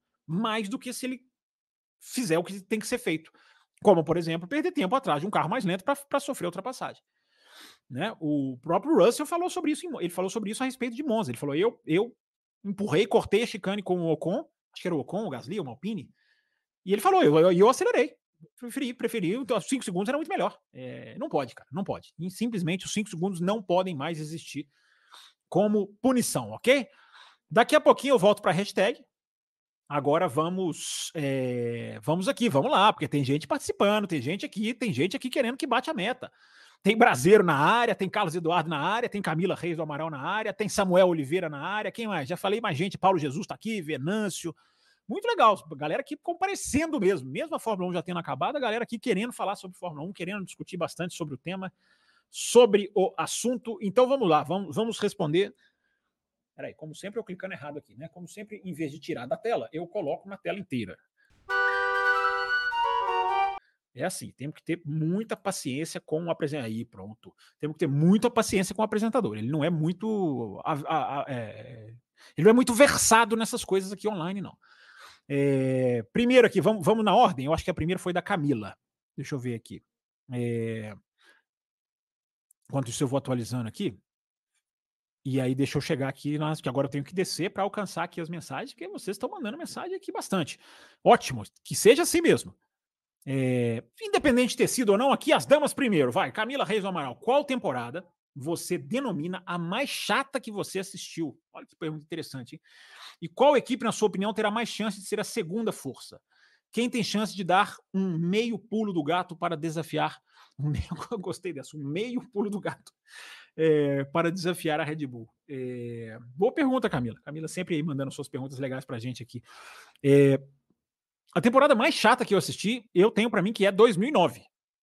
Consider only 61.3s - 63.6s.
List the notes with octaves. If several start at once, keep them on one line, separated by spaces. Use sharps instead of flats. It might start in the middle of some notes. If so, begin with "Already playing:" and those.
G4 B4 F#6
A#6
G6
G6
F#6
E6
F#6
A#5
A#4 C#5 B5
G4
F#4 A#4 A#5
F#4
G4 G5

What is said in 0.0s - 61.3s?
mais do que se ele fizer o que tem que ser feito. Como, por exemplo, perder tempo atrás de um carro mais lento para sofrer ultrapassagem. Né? O próprio Russell falou sobre isso, ele falou sobre isso a respeito de Monza. Ele falou: eu, eu empurrei, cortei a chicane com o Ocon, acho que era o Ocon, o Gasly, o Malpine, e ele falou: eu, eu, eu acelerei. Preferi, preferi, então, os 5 segundos era muito melhor. É, não pode, cara, não pode. E, simplesmente os 5 segundos não podem mais existir como punição, ok? Daqui a pouquinho eu volto para a hashtag. Agora vamos, é, vamos aqui, vamos lá, porque tem gente participando, tem gente aqui, tem gente aqui querendo que bate a meta. Tem Brasileiro na área, tem Carlos Eduardo na área, tem Camila Reis do Amaral na área, tem Samuel Oliveira na área, quem mais? Já falei mais gente, Paulo Jesus está aqui, Venâncio. Muito legal, galera aqui comparecendo mesmo. Mesmo a Fórmula 1 já tendo acabado, a galera aqui querendo falar sobre Fórmula 1, querendo discutir bastante sobre o tema, sobre o assunto. Então vamos lá, vamos, vamos responder. Peraí, como sempre, eu clicando errado aqui, né? Como sempre, em vez de tirar da tela, eu coloco na tela inteira.